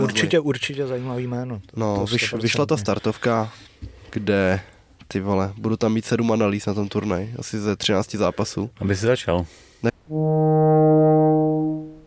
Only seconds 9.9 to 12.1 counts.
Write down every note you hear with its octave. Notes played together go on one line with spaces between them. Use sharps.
D#3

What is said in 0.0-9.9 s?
určitě, určitě zajímavý jméno. To- No, to vyš, vyšla ta 100%. startovka, kde ty vole, budu tam mít sedm analýz na tom turnaj, asi ze 13 zápasů. Aby si začal. Ne,